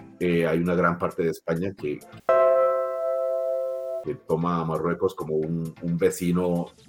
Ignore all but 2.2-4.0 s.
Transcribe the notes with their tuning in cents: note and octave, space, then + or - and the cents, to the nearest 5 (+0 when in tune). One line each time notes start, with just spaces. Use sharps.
F#4 +0 C5 +0 E5 +0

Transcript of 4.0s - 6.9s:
toma a Marruecos como un, un vecino